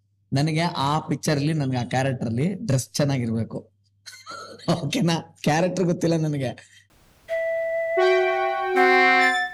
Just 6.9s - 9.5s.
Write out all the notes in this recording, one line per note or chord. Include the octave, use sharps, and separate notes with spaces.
E5
F#4 G5
C4 F#5
A6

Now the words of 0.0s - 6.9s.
ನನಗೆ ಆ ಪಿಕ್ಚರ್ ಅಲ್ಲಿ, ನನ್ಗೆ ಆ ಕ್ಯಾರೆಕ್ಟರ್ ಅಲ್ಲಿ ಡ್ರೆಸ್ ಚೆನ್ನಾಗಿರ್ಬೇಕು. ಓಕೆನಾ ಕ್ಯಾರೆಕ್ಟರ್ ಗೊತ್ತಿಲ್ಲ ನನಗೆ.